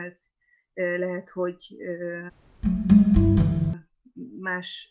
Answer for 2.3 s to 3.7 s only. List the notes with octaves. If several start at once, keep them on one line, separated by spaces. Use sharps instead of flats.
F#3 A3
F#3 G#3
G1 E4
D3 E3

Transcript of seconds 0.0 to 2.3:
ez lehet, hogy